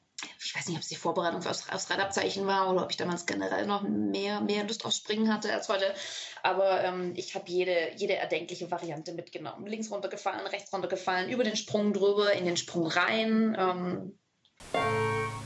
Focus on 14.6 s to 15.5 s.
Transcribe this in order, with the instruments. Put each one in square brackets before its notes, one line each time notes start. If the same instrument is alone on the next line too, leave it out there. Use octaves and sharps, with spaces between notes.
[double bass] A2 C#3 [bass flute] A4 [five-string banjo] F5 [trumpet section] G5 A#5 C#6